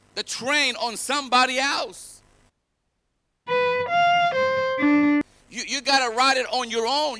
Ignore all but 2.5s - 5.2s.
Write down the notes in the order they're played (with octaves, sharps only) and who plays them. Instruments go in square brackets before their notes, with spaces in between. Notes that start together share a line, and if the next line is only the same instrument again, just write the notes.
[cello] B4
F5
C5
D4